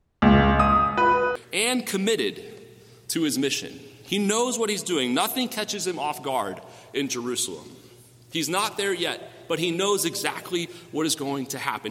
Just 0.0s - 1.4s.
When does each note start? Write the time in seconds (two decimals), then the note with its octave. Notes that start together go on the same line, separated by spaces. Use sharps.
0.22 C#2
0.59 D#6
0.97 B4